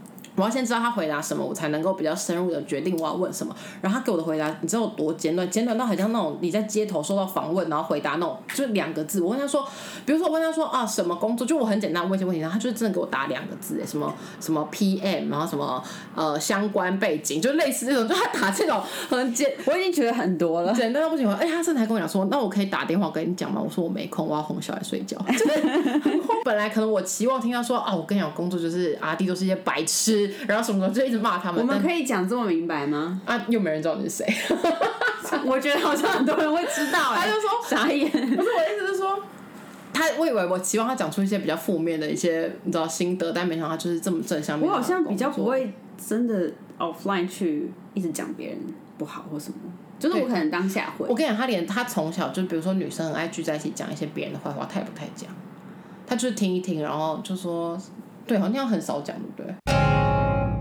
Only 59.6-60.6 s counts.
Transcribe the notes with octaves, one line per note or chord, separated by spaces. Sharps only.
A#1 G#2 D3 G#3 C4 C#4